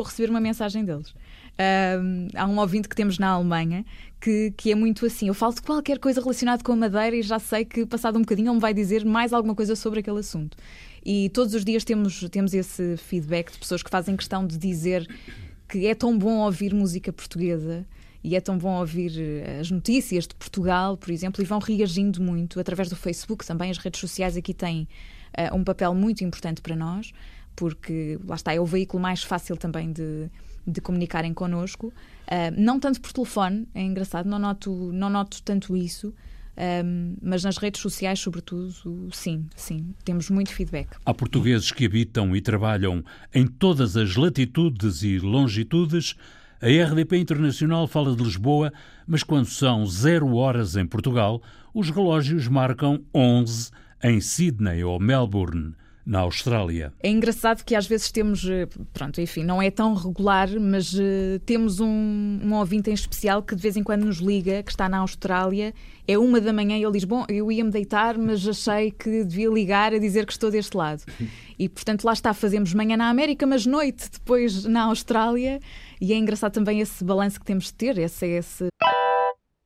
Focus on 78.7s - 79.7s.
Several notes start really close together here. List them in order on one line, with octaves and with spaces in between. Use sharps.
E5 B5 G5 D5 B4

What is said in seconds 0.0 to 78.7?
receber uma mensagem deles. Um, há um ouvinte que temos na Alemanha que, que é muito assim. Eu falo de qualquer coisa relacionada com a madeira e já sei que, passado um bocadinho, ele me vai dizer mais alguma coisa sobre aquele assunto. E todos os dias temos, temos esse feedback de pessoas que fazem questão de dizer que é tão bom ouvir música portuguesa e é tão bom ouvir eh, as notícias de Portugal, por exemplo, e vão reagindo muito através do Facebook também. As redes sociais aqui têm uh, um papel muito importante para nós, porque lá está, é o veículo mais fácil também de, de comunicarem connosco. Uh, não tanto por telefone, é engraçado, não noto, não noto tanto isso. Um, mas nas redes sociais, sobretudo, sim, sim, temos muito feedback. Há portugueses que habitam e trabalham em todas as latitudes e longitudes. A RDP Internacional fala de Lisboa, mas quando são zero horas em Portugal, os relógios marcam 11 em Sydney ou Melbourne na Austrália. É engraçado que às vezes temos, eh, pronto, enfim, não é tão regular, mas uh, temos um, um ouvinte em especial que de vez em quando nos liga, que está na Austrália, é uma da manhã e ele diz: Bom, eu ia-me deitar, mas achei que devia ligar a dizer que estou deste lado. E portanto lá está, fazemos manhã na América, mas noite depois na Austrália. E é engraçado também esse balanço que temos de ter, essa, essa